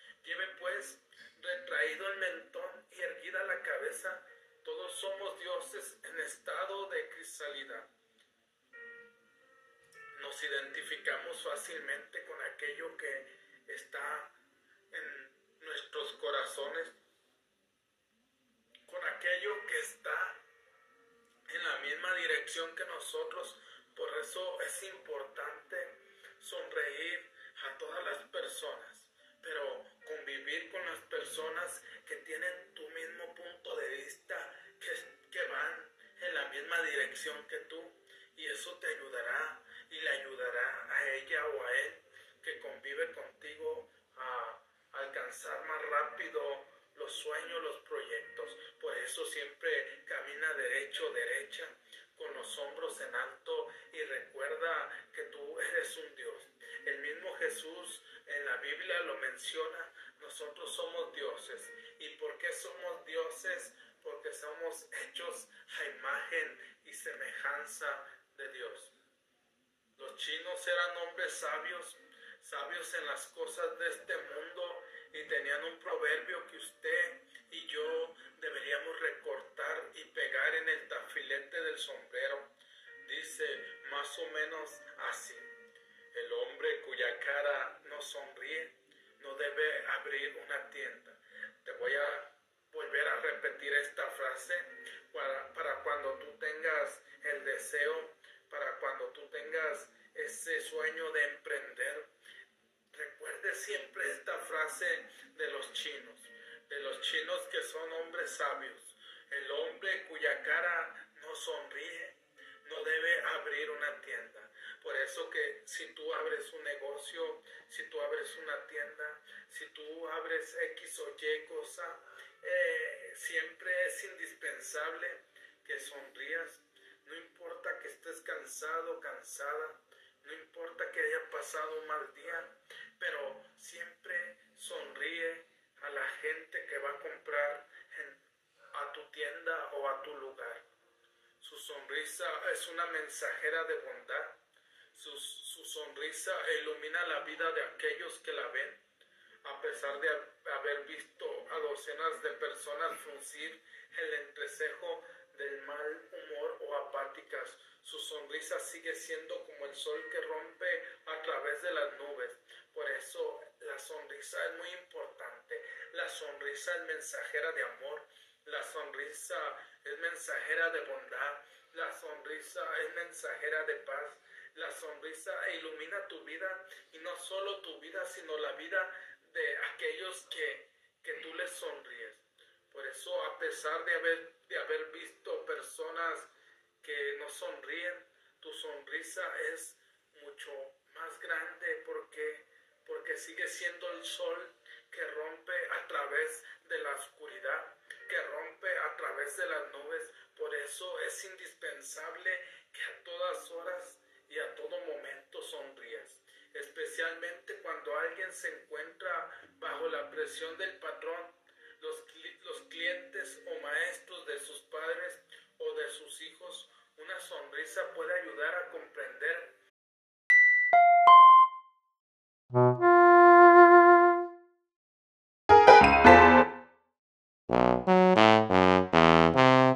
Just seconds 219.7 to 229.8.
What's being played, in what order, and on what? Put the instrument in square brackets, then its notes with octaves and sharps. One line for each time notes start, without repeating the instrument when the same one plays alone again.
[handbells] B6
F5
C6
[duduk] B2
F4
[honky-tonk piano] G#4 A#4
G#4 A#4 B4 G5
C#2 D#7
E2 F4 A4 C5 A5 B6
[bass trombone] B1
F#3
A2
F#2
E2
C3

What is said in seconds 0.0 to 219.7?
Lleve pues retraído el mentón y erguida la cabeza. Todos somos dioses en estado de crisalidad. Nos identificamos fácilmente con aquello que está en nuestros corazones, con aquello que está en la misma dirección que nosotros. Por eso es importante sonreír a todas las personas, pero convivir con las personas que tienen tu mismo punto de vista, que, que van en la misma dirección que tú, y eso te ayudará y le ayudará a ella o a él que convive contigo a alcanzar más rápido los sueños, los proyectos. Por eso siempre camina derecho, derecha, con los hombros en alto y recuerda que tú eres un Dios. El mismo Jesús en la Biblia lo menciona, nosotros somos dioses. ¿Y por qué somos dioses? Porque somos hechos a imagen y semejanza de Dios. Los chinos eran hombres sabios, sabios en las cosas de este mundo y tenían un proverbio que usted y yo deberíamos recortar y pegar en el tafilete del sombrero. Dice más o menos así, el hombre cuya cara no sonríe no debe abrir una tienda. Te voy a volver a repetir esta frase para, para cuando tú tengas el deseo, para cuando tú tengas ese sueño de emprender Recuerde siempre esta frase de los chinos, de los chinos que son hombres sabios. El hombre cuya cara no sonríe no debe abrir una tienda. Por eso que si tú abres un negocio, si tú abres una tienda, si tú abres X o Y cosa, eh, siempre es indispensable que sonrías. No importa que estés cansado, cansada, no importa que haya pasado un mal día, pero siempre sonríe a la gente que va a comprar a tu tienda o a tu lugar. Su sonrisa es una mensajera de bondad. Su, su sonrisa ilumina la vida de aquellos que la ven. A pesar de haber visto a docenas de personas fruncir el entrecejo del mal humor o apáticas, su sonrisa sigue siendo como el sol que rompe a través de las nubes. Por eso la sonrisa es muy importante. La sonrisa es mensajera de amor. La sonrisa es mensajera de bondad. La sonrisa es mensajera de paz. La sonrisa ilumina tu vida y no solo tu vida, sino la vida de aquellos que, que tú les sonríes. Por eso, a pesar de haber, de haber visto personas que no sonríen, tu sonrisa es mucho más grande porque, porque sigue siendo el sol que rompe a través de la oscuridad, que rompe a través de las nubes. Por eso es indispensable que a todas horas y a todo momento sonrías, especialmente cuando alguien se encuentra bajo la presión del patrón, los, los clientes o maestros de sus padres o de sus hijos, una sonrisa puede ayudar a comprender